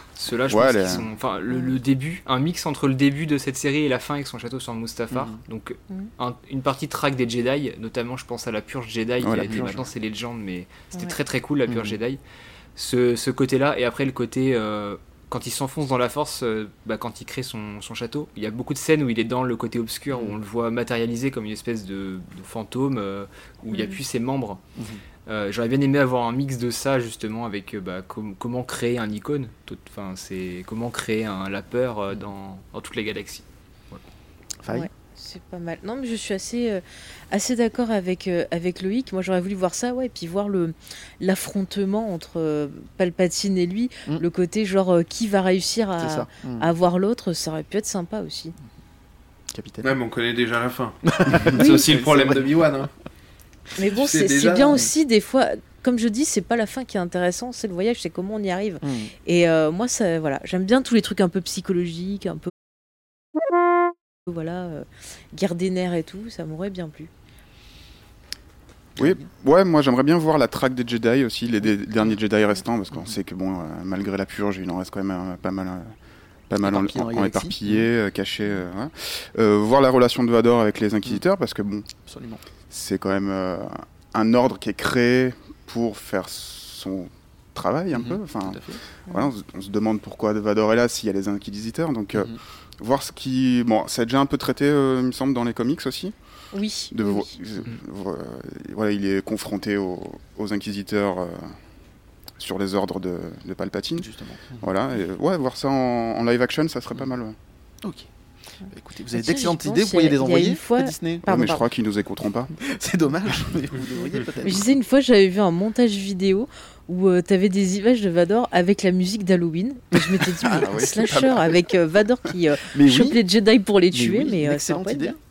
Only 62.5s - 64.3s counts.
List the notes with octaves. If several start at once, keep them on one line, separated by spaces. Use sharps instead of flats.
D#4
E5
C#5
F4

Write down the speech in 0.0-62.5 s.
ceux-là, je Ouais, pense les- qu'ils sont. Enfin, le, le début, un mix entre le début de cette série et la fin avec son château sur Mustafar. Mhm. Donc, un- une partie track des Jedi, notamment, je pense à la purge Jedi, qui Ouais, la purge, maintenant c'est Legend, mais c'était Ouais. très très cool la purge. Jedi. Ce, ce côté-là, et après le côté. euh, quand il s'enfonce dans la force, euh, bah, quand il crée son, son château, il y a beaucoup de scènes où il est dans le côté obscur, où on le voit matérialisé comme une espèce de, de fantôme, euh, où il n'y a plus ses membres. Euh, J'aurais bien aimé avoir un mix de ça justement avec euh, bah, com- comment créer un icône, tout- enfin c'est comment créer un la peur euh, dans, dans toutes les galaxies. Ouais, c'est pas mal. Non, mais je suis assez, euh, assez d'accord avec, euh, avec Loïc. Moi, j'aurais voulu voir ça, ouais, et puis voir le l'affrontement entre euh, Palpatine et lui, Mm. le côté genre euh, qui va réussir à, avoir l'autre, ça aurait pu être sympa aussi. Capitaine. Même on connaît déjà la fin. Oui, c'est aussi le problème de Biwan. Hein. Mais bon, c'est déjà, bien aussi des fois comme je dis, c'est pas la fin qui est intéressant, c'est le voyage, c'est comment on y arrive. Mhm. Et euh, moi, ça, voilà, j'aime bien tous les trucs un peu psychologiques, un peu